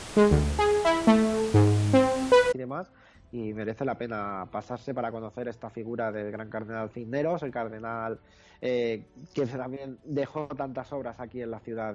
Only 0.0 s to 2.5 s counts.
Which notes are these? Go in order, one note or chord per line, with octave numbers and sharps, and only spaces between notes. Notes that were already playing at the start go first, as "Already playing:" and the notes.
G#3
D2
G#4
E4
A3
G#2
C4
B4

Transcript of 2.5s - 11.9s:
y demás, y merece la pena pasarse para conocer esta figura del gran cardenal Cisneros, el cardenal eh, que también dejó tantas obras aquí en la ciudad